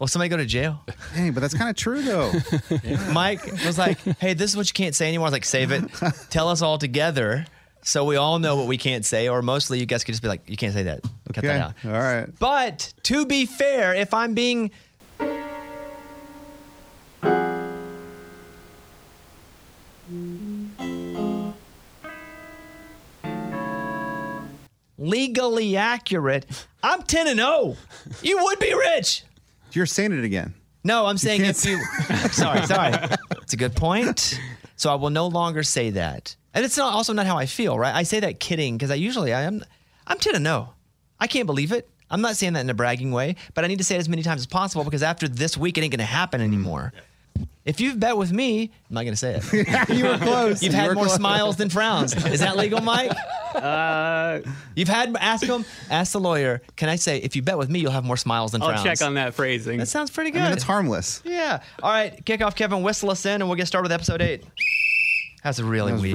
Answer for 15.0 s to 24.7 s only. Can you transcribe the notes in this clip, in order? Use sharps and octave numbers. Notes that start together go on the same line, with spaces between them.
C#4 D4 A#4
F3 G3 C4 G#4 F#5
F3
G#3
F2 C4 E4 E5
F3 G#3
D#4 E4
D#3 F3 F#3 A3 A5
C#3 E4 A4 C#5